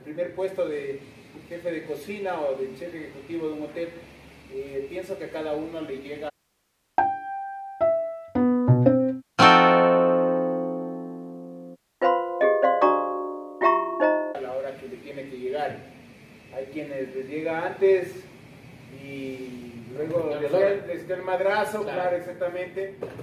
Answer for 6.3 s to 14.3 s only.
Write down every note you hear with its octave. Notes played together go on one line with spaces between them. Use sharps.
G5
E5
B3
B2
C4
F3 C4 D#4 F#4 A4 G5
F4 B4 C5 F5 B5 C6
G4 G#4 D#5
C5 D5 F5 C6
D4 F#4 D5 A#5 C#6 D#6
E4 F4 G4 E5 A#5 C#6
D#4 C5 D#5 A#5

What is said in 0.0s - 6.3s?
primer puesto de jefe de cocina o de chef ejecutivo de un hotel. Eh, pienso que a cada uno le llega